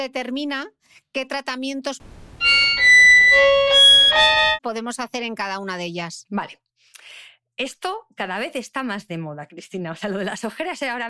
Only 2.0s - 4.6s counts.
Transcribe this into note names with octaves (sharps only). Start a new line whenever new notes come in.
F6 C#7
B6
C#5
G#6
D#5 A5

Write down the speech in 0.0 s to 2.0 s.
determina qué tratamientos